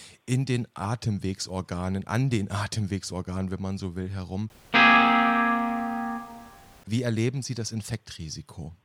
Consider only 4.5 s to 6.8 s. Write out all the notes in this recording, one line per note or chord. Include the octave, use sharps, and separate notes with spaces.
A#3 C4 G4 G#4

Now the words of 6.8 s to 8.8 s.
Wie erleben Sie das Infektrisiko?